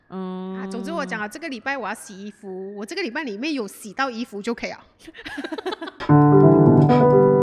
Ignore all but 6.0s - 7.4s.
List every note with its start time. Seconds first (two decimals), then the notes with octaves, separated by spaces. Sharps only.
6.09 D3
6.32 G3
6.43 E3
6.55 D3
6.66 B2
6.77 D3
6.89 B3
7.00 B3
7.12 G3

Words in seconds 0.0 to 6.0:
嗯，啊，总之我讲了，这个礼拜我要洗衣服，我这个礼拜里面有洗到衣服就可以了，